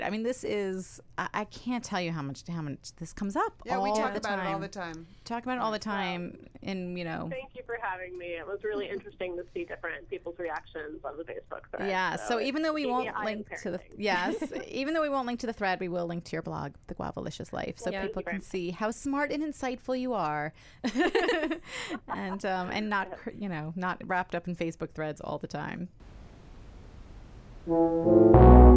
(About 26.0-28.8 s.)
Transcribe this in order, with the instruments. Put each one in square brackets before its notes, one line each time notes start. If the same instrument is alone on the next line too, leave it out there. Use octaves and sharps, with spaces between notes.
[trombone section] E3
A2 F3
[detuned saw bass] B1 [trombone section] G#3 B3 F#4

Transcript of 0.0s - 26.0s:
I mean, this is I, I can't tell you how much how much this comes up. Yeah, we talk the about it all the time. Talk about it all the time, and you know, Thank you for having me. It was really interesting to see different people's reactions on the Facebook thread. Yeah. So, even though we won't link to the yes, even though we won't link to the thread, we will link to your blog, The Guavalicious Life, so Yeah. people Thank you can see how smart and insightful you are, and um, and not you know not wrapped up in Facebook threads all the time.